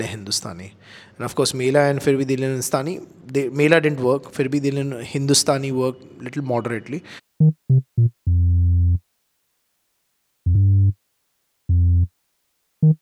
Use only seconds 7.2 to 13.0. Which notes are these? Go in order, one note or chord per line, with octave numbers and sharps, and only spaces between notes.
D#3
C3
A#2
F2
F2
G2
F2
D#3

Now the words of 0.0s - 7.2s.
हिंदुस्तानी And of course, Mela and Firbi Dilin Hindustani, they, Mela didn't work, Firbi Dilin Hindustani worked little moderately.